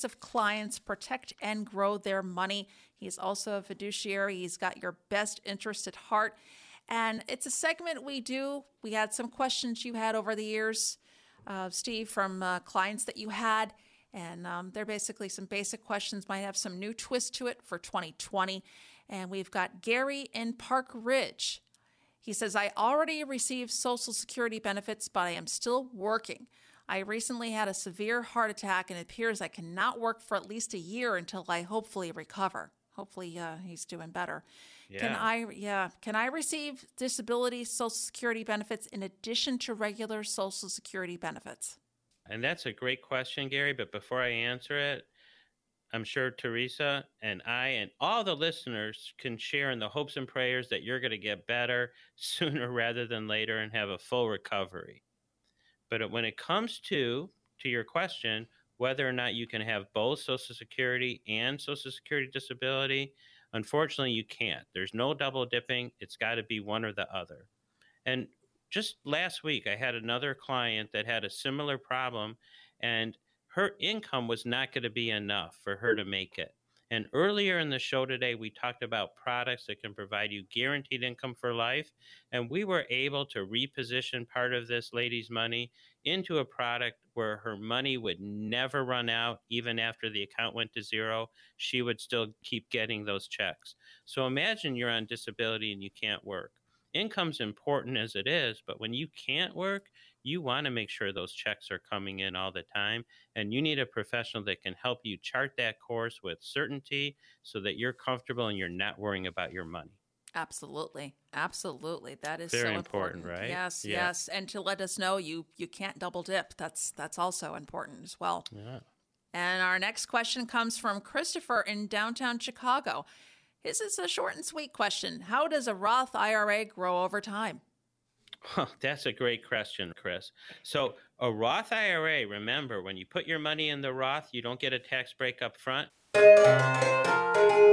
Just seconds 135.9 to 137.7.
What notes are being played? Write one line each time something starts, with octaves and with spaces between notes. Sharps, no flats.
G#3 D#5
D5
C3
C5
C3
C5
F3 A#4
G#3
G#4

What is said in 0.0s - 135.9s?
of clients protect and grow their money. He's also a fiduciary. He's got your best interest at heart. And it's a segment we do. We had some questions you had over the years, uh, Steve, from uh, clients that you had. And um, they're basically some basic questions, might have some new twist to it for 2020. And we've got Gary in Park Ridge. He says, I already received Social Security benefits, but I am still working. I recently had a severe heart attack and it appears I cannot work for at least a year until I hopefully recover. Hopefully, uh, he's doing better. Yeah. Can I, yeah, can I receive disability Social Security benefits in addition to regular Social Security benefits? And that's a great question, Gary. But before I answer it, I'm sure Teresa and I and all the listeners can share in the hopes and prayers that you're going to get better sooner rather than later and have a full recovery. But when it comes to to your question, whether or not you can have both Social Security and Social Security disability, unfortunately you can't. There's no double dipping. It's got to be one or the other. And just last week I had another client that had a similar problem and her income was not going to be enough for her mm. to make it. And earlier in the show today, we talked about products that can provide you guaranteed income for life. And we were able to reposition part of this lady's money into a product where her money would never run out, even after the account went to zero. She would still keep getting those checks. So imagine you're on disability and you can't work. Income's important as it is, but when you can't work, you want to make sure those checks are coming in all the time. And you need a professional that can help you chart that course with certainty so that you're comfortable and you're not worrying about your money. Absolutely. Absolutely. That is Very so important, right? Yes, Yeah. yes. And to let us know you you can't double dip. That's that's also important as well. Yeah. And our next question comes from Christopher in downtown Chicago. His is a short and sweet question. How does a Roth IRA grow over time? Huh, that's a great question, Chris. So, a Roth IRA, remember, when you put your money in the Roth, you don't get a tax break up front.